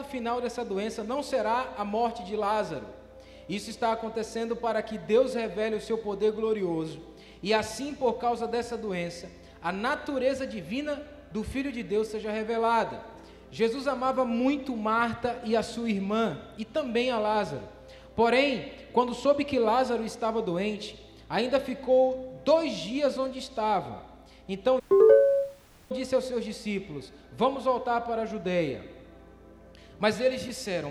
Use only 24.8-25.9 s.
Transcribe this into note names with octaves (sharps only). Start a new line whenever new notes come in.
G4
A4
C#5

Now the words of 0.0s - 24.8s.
final dessa doença não será a morte de Lázaro. Isso está acontecendo para que Deus revele o seu poder glorioso. E assim, por causa dessa doença, a natureza divina do Filho de Deus seja revelada. Jesus amava muito Marta e a sua irmã, e também a Lázaro. Porém, quando soube que Lázaro estava doente, ainda ficou dois dias onde estava. Então